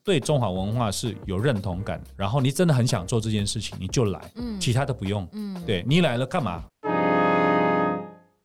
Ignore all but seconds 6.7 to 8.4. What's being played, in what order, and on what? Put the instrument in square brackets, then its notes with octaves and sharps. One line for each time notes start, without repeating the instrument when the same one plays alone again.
[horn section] G2 C3 F3 D4 D#4 G#4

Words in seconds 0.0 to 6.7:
对中华文化是有认同感，然后你真的很想做这件事情，你就来，嗯，其他的不用，嗯，对你来了干嘛？